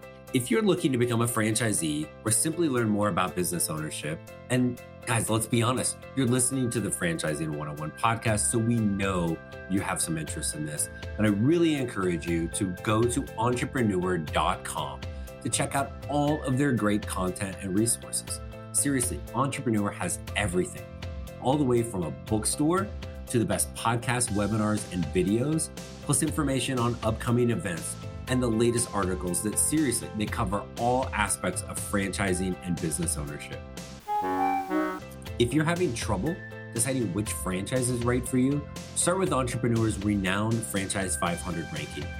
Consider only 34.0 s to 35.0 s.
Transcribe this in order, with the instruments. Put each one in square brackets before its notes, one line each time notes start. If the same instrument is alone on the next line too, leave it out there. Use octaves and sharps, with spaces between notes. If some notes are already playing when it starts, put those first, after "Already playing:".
[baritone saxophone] G#4
F#2
[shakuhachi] G5
[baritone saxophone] F#3 [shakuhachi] D#4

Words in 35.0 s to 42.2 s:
If you're having trouble deciding which franchise is right for you, start with Entrepreneur's renowned Franchise 500 ranking,